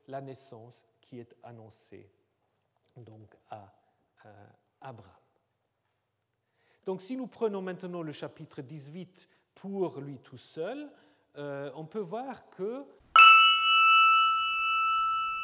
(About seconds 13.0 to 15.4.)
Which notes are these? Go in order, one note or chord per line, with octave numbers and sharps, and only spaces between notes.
E6 E7